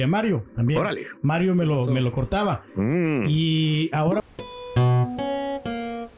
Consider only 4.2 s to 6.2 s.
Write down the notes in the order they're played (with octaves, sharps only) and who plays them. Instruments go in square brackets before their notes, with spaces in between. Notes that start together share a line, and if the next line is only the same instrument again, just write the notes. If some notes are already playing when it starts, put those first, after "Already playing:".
[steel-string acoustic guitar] B4
B2
C#4
A#3